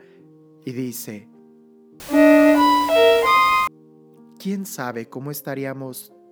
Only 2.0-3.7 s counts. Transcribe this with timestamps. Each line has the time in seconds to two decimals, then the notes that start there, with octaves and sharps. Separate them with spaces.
2.11 D4 D#5
2.57 B5
2.91 A#4 E5
3.24 C6 D#6